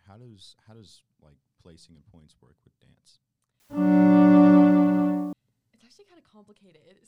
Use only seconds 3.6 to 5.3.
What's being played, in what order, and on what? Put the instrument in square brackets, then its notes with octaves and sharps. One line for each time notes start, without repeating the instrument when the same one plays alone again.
[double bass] F#3 D4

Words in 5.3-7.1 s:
It's actually kind of complicated.